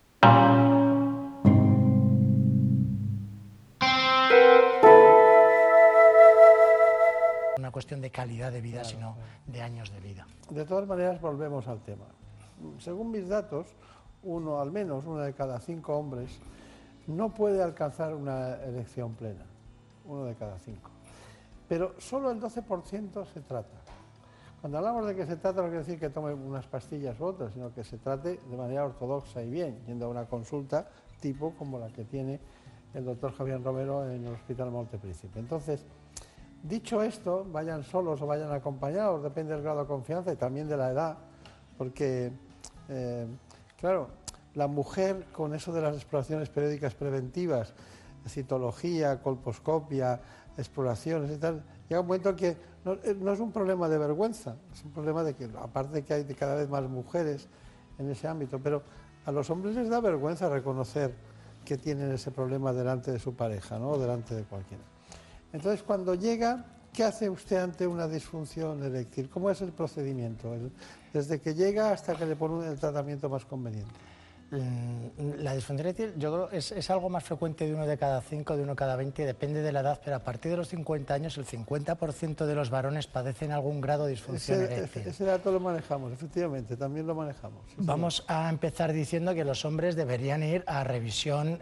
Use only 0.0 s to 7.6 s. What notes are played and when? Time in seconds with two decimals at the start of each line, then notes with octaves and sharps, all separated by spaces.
0.23 A#2 G3 C#4
1.45 C2 G#2 C4
3.82 C4
4.30 A#4 B4 F#5
4.83 A4 B4 E5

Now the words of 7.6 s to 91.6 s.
una cuestión de calidad de vida, sino de años de vida. De todas maneras, volvemos al tema. Según mis datos, uno, al menos uno de cada cinco hombres, no puede alcanzar una erección plena. Uno de cada cinco. Pero solo el 12% se trata. Cuando hablamos de que se trata, no quiere decir que tome unas pastillas u otras, sino que se trate de manera ortodoxa y bien, yendo a una consulta tipo como la que tiene el doctor Javier Romero en el Hospital Montepríncipe. Entonces, dicho esto, vayan solos o vayan acompañados, depende del grado de confianza y también de la edad, porque, eh, claro, la mujer con eso de las exploraciones periódicas preventivas citología, colposcopia, exploraciones y tal, llega un momento que no, eh, no es un problema de vergüenza, es un problema de que, aparte de que hay cada vez más mujeres en ese ámbito, pero a los hombres les da vergüenza reconocer que tienen ese problema delante de su pareja, ¿no? O delante de cualquiera. Entonces, cuando llega, ¿qué hace usted ante una disfunción eréctil? ¿Cómo es el procedimiento? Desde que llega hasta que le pone el tratamiento más conveniente. Mm, La disfunción eréctil yo creo es, es algo más frecuente de uno de cada cinco, de uno cada 20, depende de la edad, pero a partir de los 50 años el 50% de los varones padecen algún grado de disfunción Ese, eréctil. ese dato lo manejamos, efectivamente, también lo manejamos. sí, Vamos a empezar diciendo que los hombres deberían ir a revisión